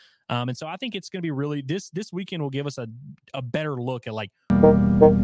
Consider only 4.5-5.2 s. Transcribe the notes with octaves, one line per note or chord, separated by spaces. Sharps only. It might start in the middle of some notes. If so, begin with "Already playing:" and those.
Already playing: E2 B2 G3 A#3
D#3
D#3